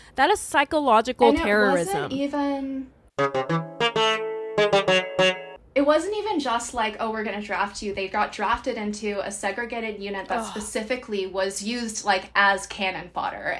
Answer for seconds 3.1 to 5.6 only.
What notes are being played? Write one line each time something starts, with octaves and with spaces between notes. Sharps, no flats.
C#3
C3
E3
A#3
A3
G#3
G3
F#3
F#3